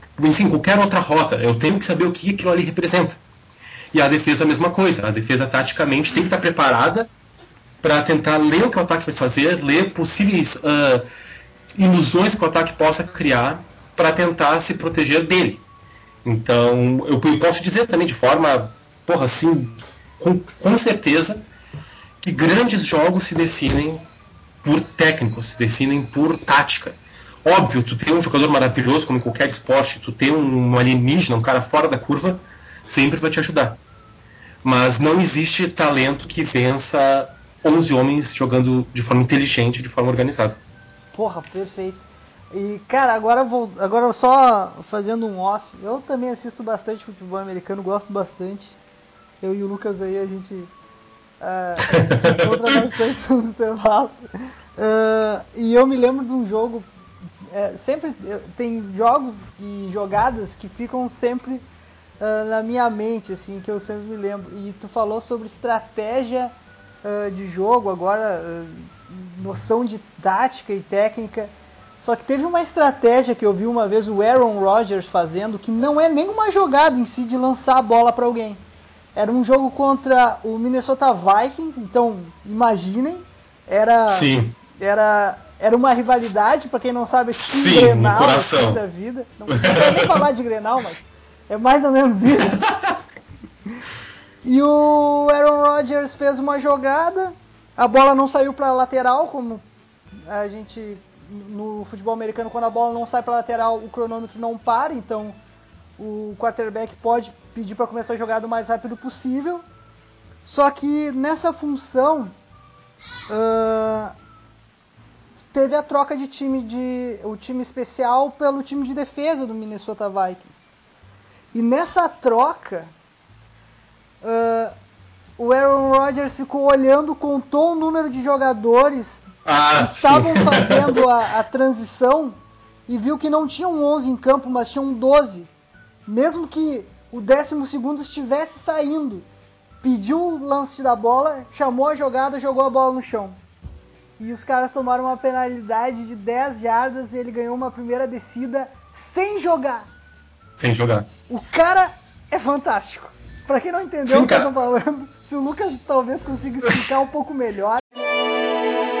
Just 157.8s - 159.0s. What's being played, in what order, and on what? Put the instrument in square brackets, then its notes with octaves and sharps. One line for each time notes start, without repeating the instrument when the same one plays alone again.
[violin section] B3 E4 A4 D5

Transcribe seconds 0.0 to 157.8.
enfim, qualquer outra rota. Eu tenho que saber o que aquilo ali representa. E a defesa a mesma coisa. A defesa taticamente tem que estar preparada para tentar ler o que o ataque vai fazer, ler possíveis uh, ilusões que o ataque possa criar para tentar se proteger dele. Então, eu, eu, posso dizer também de forma, porra, assim, com, com certeza, que grandes jogos se definem por técnicos, se definem por tática. Óbvio, tu tem um jogador maravilhoso, como em qualquer esporte, tu tem um alienígena, um cara fora da curva, sempre vai te ajudar. Mas não existe talento que vença 11 homens jogando de forma inteligente, de forma organizada. Porra, perfeito. E, cara, agora vou. Agora só fazendo um off. Eu também assisto bastante futebol americano, gosto bastante. Eu e o Lucas aí, a gente uh, se encontra intervalos. Uh, e eu me lembro de um jogo. É, sempre tem jogos e jogadas que ficam sempre uh, na minha mente, assim, que eu sempre me lembro. E tu falou sobre estratégia de jogo agora, noção de tática e técnica. Só que teve uma estratégia que eu vi uma vez o Aaron Rodgers fazendo que não é nem uma jogada em si de lançar a bola para alguém. Era um jogo contra o Minnesota Vikings, então imaginem, era Sim. era era uma rivalidade, para quem não sabe, Sim, Grenal assim, da vida. Não, não quero nem falar de Grenal, mas é mais ou menos isso. E o Aaron Rodgers fez uma jogada, a bola não saiu para lateral, como a gente no futebol americano quando a bola não sai para lateral, o cronômetro não para, então o quarterback pode pedir para começar a jogada o mais rápido possível. Só que nessa função ah, teve a troca de time de o time especial pelo time de defesa do Minnesota Vikings. E nessa troca ah, o Aaron Rodgers ficou olhando, contou o número de jogadores Ah, que estavam sim. fazendo a, a transição e viu que não tinham 11 em campo, mas tinham 12. Mesmo que o 12 estivesse saindo, pediu o lance da bola, chamou a jogada, jogou a bola no chão. E os caras tomaram uma penalidade de 10 jardas e ele ganhou uma primeira descida sem jogar. Sem jogar. O cara é fantástico. Pra quem não entendeu Sim, o que eu tô falando, se o Lucas talvez consiga explicar um pouco melhor.